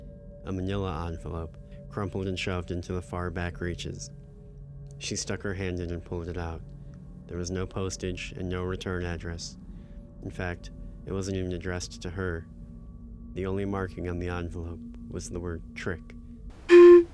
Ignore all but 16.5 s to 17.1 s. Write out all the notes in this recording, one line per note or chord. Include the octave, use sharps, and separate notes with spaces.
F4